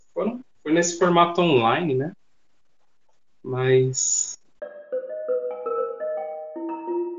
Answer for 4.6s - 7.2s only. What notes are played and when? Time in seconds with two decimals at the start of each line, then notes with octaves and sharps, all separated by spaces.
4.62 D5
4.92 C5
5.09 D#5
5.28 B4
5.51 G#5
5.66 A#4
5.78 C5
6.00 D#5
6.17 G5
6.56 E4
6.69 A#5
6.87 F4